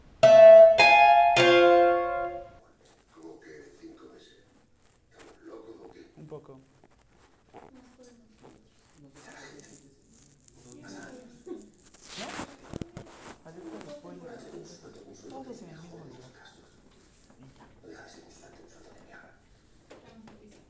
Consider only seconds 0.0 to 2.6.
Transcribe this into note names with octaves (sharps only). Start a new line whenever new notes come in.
A3 E5
F5 G#5 A5
F4 C5 C#5